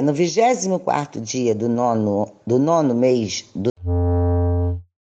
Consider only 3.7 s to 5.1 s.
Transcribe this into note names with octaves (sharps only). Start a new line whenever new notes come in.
F2